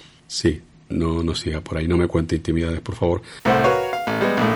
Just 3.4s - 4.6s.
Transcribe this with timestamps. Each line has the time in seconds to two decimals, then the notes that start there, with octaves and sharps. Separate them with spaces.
3.45 C2 A2 A3 C5 F#5
3.64 F#4 A#4 B4 C#5 F5
3.93 F5
4.07 A1
4.21 G3 G#3 B3
4.37 A#1 A2